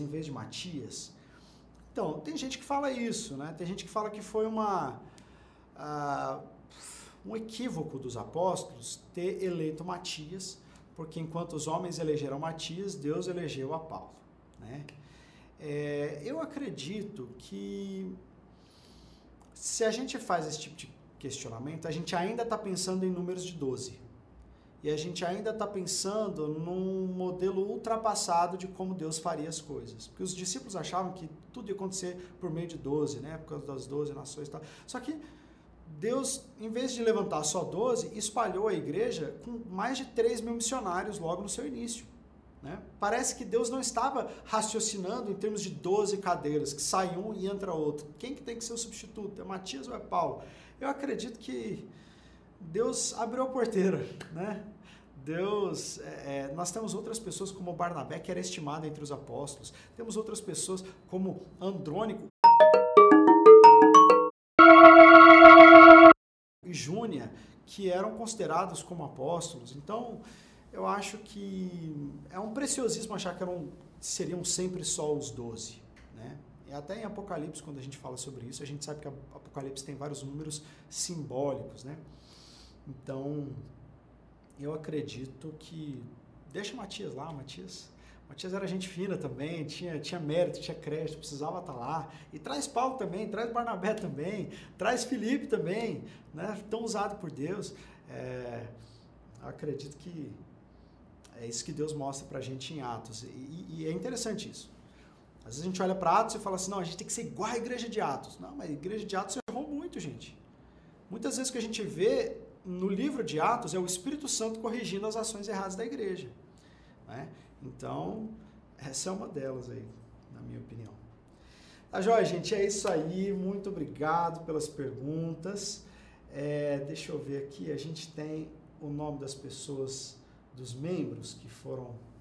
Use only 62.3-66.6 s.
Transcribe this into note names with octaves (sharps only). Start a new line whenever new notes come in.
A#5
D#5
B4
G#4
D#4
E4
A4
A#5
D#4
C#6
B4
E4 E5 F5 C#6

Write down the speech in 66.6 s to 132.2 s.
e Júnia, que eram considerados como apóstolos. Então, eu acho que é um preciosismo achar que eram, seriam sempre só os doze. Né? E até em Apocalipse, quando a gente fala sobre isso, a gente sabe que Apocalipse tem vários números simbólicos. Né? Então, eu acredito que. Deixa Matias lá, Matias Matias era gente fina também, tinha, tinha mérito, tinha crédito, precisava estar tá lá. E traz Paulo também, traz Barnabé também, traz Felipe também, né? tão usado por Deus. É, acredito que é isso que Deus mostra para a gente em Atos. E, e, é interessante isso. Às vezes a gente olha para Atos e fala assim, não, a gente tem que ser igual à igreja de Atos. Não, mas a igreja de Atos errou muito, gente. Muitas vezes o que a gente vê no livro de Atos é o Espírito Santo corrigindo as ações erradas da igreja. Né? Então, essa é uma delas aí, na minha opinião. Tá joia, gente? É isso aí. Muito obrigado pelas perguntas. É, deixa eu ver aqui. A gente tem o nome das pessoas, dos membros que foram